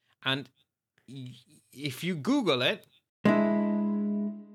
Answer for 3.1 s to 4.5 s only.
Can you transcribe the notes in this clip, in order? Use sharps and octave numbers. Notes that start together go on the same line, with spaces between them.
G#3 D4 E4